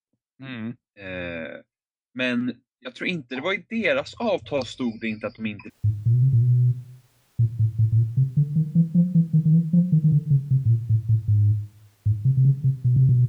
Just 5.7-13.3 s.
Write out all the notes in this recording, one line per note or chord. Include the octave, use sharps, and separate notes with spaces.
G#2
A#2
B2
C3
A#2
B2
A#2
A2
A2
A2
A#2
C3
D3
D#3
E3
F3
E3
D#3
D#3
E3
F3
D#3
D#3
D3
C#3
C3
A2
A#2
A2
A2
G#2
G#2
C3
C3
C#3
C3
B2
C3
B2